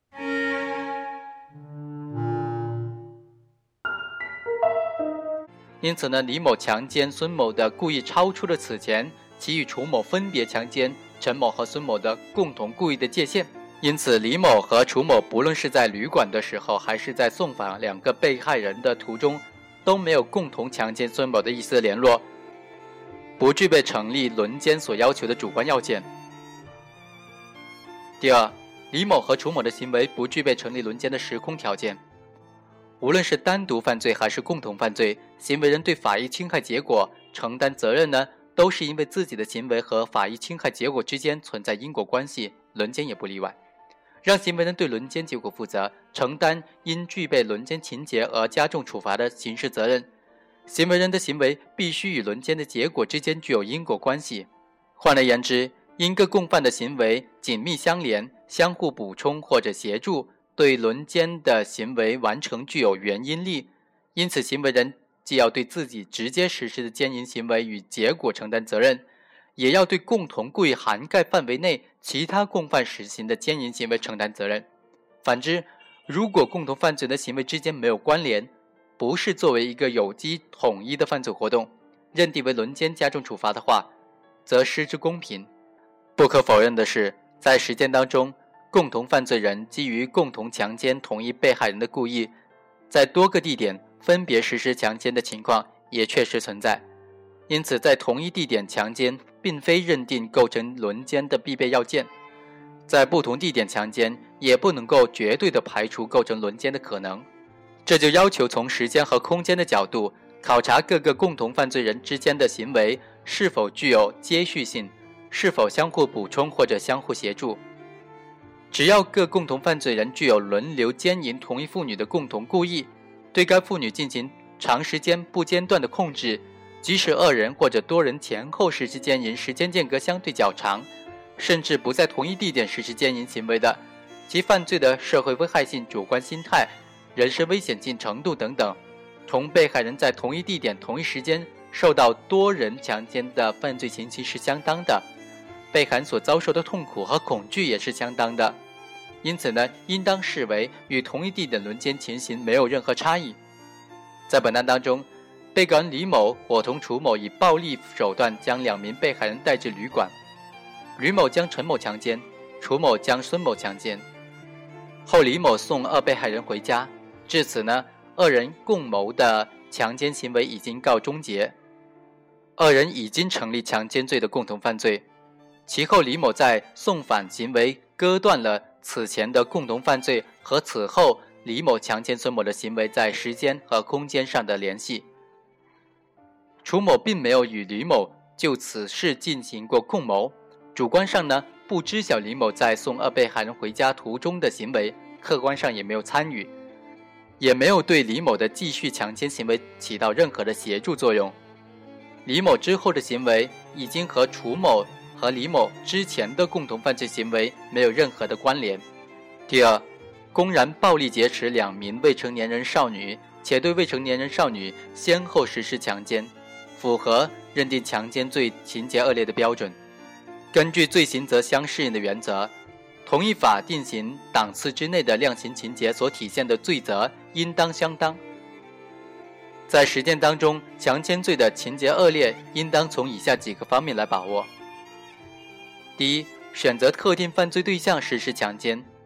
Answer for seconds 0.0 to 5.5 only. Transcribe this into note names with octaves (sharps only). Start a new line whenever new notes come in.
C#4 A#4 G#5
D3
A#2
F6
B6
A#4
E5
D#4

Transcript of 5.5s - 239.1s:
因此呢，李某强奸孙某的故意超出了此前其与楚某分别强奸陈某和孙某的共同故意的界限。因此，李某和楚某不论是在旅馆的时候，还是在送返两个被害人的途中，都没有共同强奸孙某的一丝联络，不具备成立轮奸所要求的主观要件。第二，李某和楚某的行为不具备成立轮奸的时空条件。无论是单独犯罪还是共同犯罪，行为人对法益侵害结果承担责任呢，都是因为自己的行为和法益侵害结果之间存在因果关系，轮奸也不例外。让行为人对轮奸结果负责，承担因具备轮奸情节而加重处罚的刑事责任。行为人的行为必须与轮奸的结果之间具有因果关系。换而言之，因各共犯的行为紧密相连、相互补充或者协助。对轮奸的行为完成具有原因力，因此行为人既要对自己直接实施的奸淫行为与结果承担责任，也要对共同故意涵盖范围内其他共犯实行的奸淫行为承担责任。反之，如果共同犯罪的行为之间没有关联，不是作为一个有机统一的犯罪活动，认定为轮奸加重处罚的话，则失之公平。不可否认的是，在实践当中。共同犯罪人基于共同强奸同一被害人的故意，在多个地点分别实施强奸的情况也确实存在。因此，在同一地点强奸并非认定构成轮奸的必备要件，在不同地点强奸也不能够绝对的排除构成轮奸的可能。这就要求从时间和空间的角度考察各个共同犯罪人之间的行为是否具有接续性，是否相互补充或者相互协助。只要各共同犯罪人具有轮流奸淫同一妇女的共同故意，对该妇女进行长时间不间断的控制，即使二人或者多人前后实施奸淫时间间隔相对较长，甚至不在同一地点实施奸淫行为的，其犯罪的社会危害性、主观心态、人身危险性程度等等，同被害人在同一地点同一时间受到多人强奸的犯罪情形是相当的，被害人所遭受的痛苦和恐惧也是相当的。因此呢，应当视为与同一地点轮奸情形没有任何差异。在本案当中，被告人李某伙同楚某以暴力手段将两名被害人带至旅馆，吕某将陈某强奸，楚某将孙某强奸。后李某送二被害人回家，至此呢，二人共谋的强奸行为已经告终结，二人已经成立强奸罪的共同犯罪。其后李某在送返行为割断了。此前的共同犯罪和此后李某强奸孙某的行为在时间和空间上的联系，楚某并没有与李某就此事进行过共谋，主观上呢不知晓李某在送二被害人回家途中的行为，客观上也没有参与，也没有对李某的继续强奸行为起到任何的协助作用。李某之后的行为已经和楚某。和李某之前的共同犯罪行为没有任何的关联。第二，公然暴力劫持两名未成年人少女，且对未成年人少女先后实施强奸，符合认定强奸罪情节恶劣的标准。根据罪行则相适应的原则，同一法定刑档次之内的量刑情节所体现的罪责应当相当。在实践当中，强奸罪的情节恶劣，应当从以下几个方面来把握。第一，选择特定犯罪对象实施强奸，